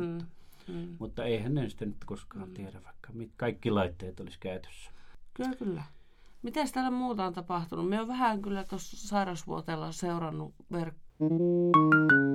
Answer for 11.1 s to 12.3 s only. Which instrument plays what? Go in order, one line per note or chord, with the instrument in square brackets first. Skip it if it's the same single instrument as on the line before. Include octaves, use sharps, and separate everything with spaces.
[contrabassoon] D#3
E3
F3
[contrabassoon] D#3 [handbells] C#6
[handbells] F6
[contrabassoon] C#3 [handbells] F#6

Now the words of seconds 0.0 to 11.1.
Mm. Mutta Mm. Mutta eihän ne sitten nyt koskaan mm. tiedä, vaikka kaikki laitteet olisi käytössä. Kyllä, kyllä. Miten täällä muuta on tapahtunut? Me on vähän kyllä tuossa sairausvuoteella seurannut ver-